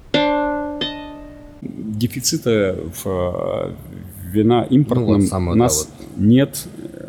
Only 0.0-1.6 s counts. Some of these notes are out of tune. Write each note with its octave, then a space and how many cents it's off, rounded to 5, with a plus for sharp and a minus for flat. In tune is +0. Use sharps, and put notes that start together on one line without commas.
D4 +0 C5 +20
D#5 +0 A5 +0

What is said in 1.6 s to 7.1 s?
дефицита в а, вина импортном Ну, вот самое, у да, нас нет